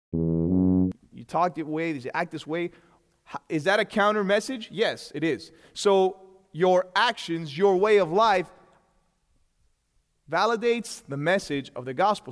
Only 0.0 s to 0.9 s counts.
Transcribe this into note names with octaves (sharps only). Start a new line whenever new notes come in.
E2
F#2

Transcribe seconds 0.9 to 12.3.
you talk this way, you act this way. Is that a counter message? Yes, it is. So your actions, your way of life, validates the message of the gospel.